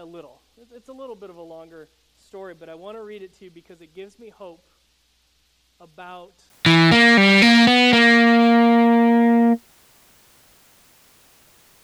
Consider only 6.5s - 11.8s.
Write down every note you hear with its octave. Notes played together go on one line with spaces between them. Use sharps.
E3
A#3
G3
A#3
B3
A#3